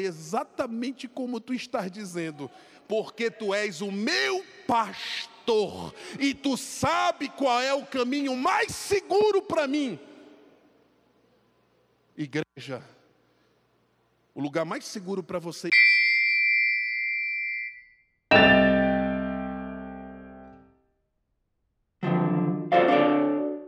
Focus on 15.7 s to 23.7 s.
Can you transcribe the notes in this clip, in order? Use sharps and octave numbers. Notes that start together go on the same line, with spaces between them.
B6 C7 D7
C2 A3 D#5 G5 A6 E7 F7
D3 D#3 F3 F#3
F4 F#4 A4 C5 D5 F5
D4 F#4 A4 B4 C#5 D5